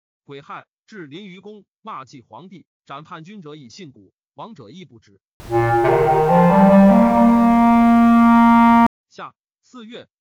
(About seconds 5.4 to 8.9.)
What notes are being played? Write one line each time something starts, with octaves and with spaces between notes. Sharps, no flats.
A#2
C3
D#3
D#3
F3
G3
G3
A#3
A#3